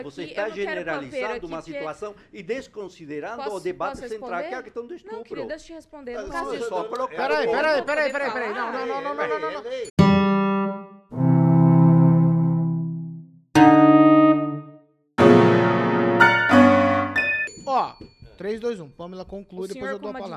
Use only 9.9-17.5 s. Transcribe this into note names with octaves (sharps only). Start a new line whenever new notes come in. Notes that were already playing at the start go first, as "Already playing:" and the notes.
G3
C3 E3
D3 D#4
F#2 A#2 C#3 F3 A3 B3
A#5 F6 F#6 A6 C#7
G2 B3 C#4
A6 D#7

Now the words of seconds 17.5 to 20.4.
Ó, 3, 2, 1. Pamela conclui, O depois senhor, eu dou a como palavra.